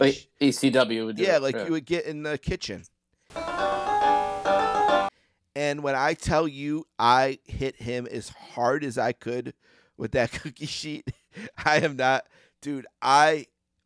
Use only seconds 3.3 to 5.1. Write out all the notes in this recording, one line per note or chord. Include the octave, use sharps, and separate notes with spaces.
E4
F4
G3 B3 D4 F#4
F#4
G#4
G3 B3 D4 G#4
G3 B3 D4 A#4
A4
G#4
G3 B3 D4 F4